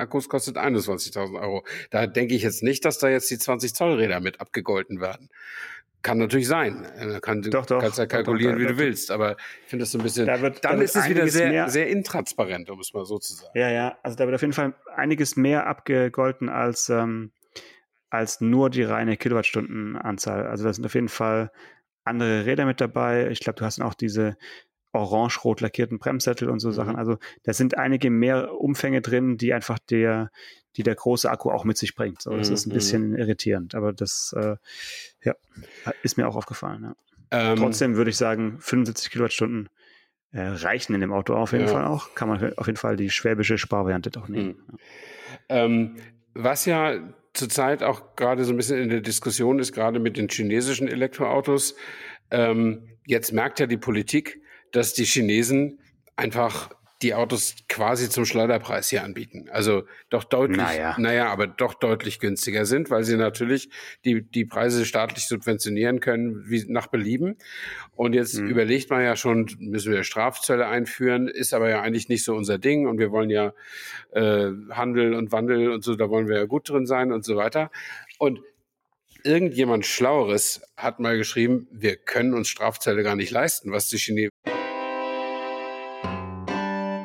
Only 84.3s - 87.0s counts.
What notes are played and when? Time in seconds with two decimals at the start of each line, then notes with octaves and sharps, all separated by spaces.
84.47 C4 D#4 E4 G4 B4
86.04 F#2
86.48 G3 D4 A5